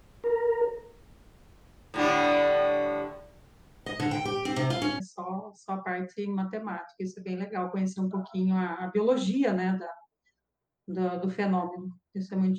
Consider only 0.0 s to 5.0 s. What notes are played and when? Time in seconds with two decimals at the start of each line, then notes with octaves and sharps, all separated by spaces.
0.24 A#4
1.94 A2 D3 G3
3.86 D#5
4.00 D3
4.11 G5
4.25 G4
4.45 C4
4.56 C3
4.70 F4
4.82 C#4